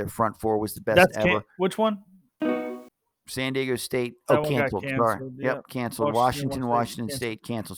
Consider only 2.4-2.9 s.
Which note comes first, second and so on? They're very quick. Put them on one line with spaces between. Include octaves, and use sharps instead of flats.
D#4 B3 F#4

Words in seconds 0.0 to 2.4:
Their front four was the best That's ever. Can- which one?